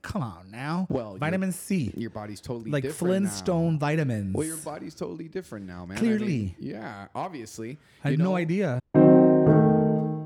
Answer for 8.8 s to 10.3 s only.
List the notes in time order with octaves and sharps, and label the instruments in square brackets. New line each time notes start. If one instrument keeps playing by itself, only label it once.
[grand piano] D#3 F#3 C4 D#4
D#3 A3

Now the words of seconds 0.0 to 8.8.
come on now. Well, vitamin C, your body's totally like different now. Flintstone vitamins. Well, your body's totally different now, man. I Clearly. mean, yeah, obviously. I had You no idea.